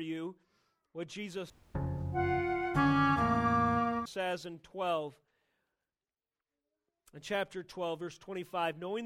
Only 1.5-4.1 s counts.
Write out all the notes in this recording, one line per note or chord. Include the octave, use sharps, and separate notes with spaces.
F#1 F2 C#3
F4 F#5
F#1 D3 D#3 C#4 D6
E2 A2 A#3